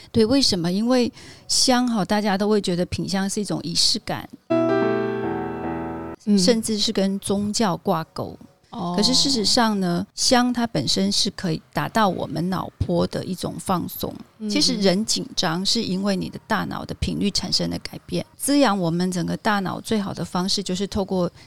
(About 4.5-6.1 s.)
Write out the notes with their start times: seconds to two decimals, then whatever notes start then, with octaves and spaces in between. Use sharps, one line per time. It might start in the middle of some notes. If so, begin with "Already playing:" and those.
Already playing: B2 E4
4.69 G4
4.82 A3
5.23 E2
5.63 E2